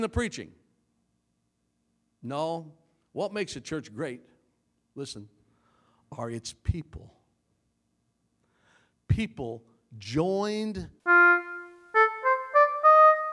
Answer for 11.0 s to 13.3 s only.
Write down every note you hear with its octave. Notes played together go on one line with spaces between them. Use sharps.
F4
A4
C5
D5
D#5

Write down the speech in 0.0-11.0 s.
the preaching. No, what makes a church great, listen, are its people. People joined